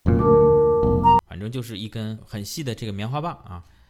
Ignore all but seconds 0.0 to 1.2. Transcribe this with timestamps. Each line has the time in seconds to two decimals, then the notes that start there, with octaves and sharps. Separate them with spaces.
0.06 F1 F#2 A#2
0.19 D2 A#4 A5 D6
0.83 F1 B1
1.04 A#5